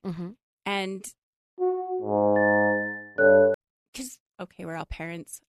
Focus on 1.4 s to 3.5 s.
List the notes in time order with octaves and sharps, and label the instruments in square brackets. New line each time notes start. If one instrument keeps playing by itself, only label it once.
[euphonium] F#4
G#2
[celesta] A6
[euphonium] G2 [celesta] A4 C#5 F#6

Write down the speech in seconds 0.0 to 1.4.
Mm-hmm. And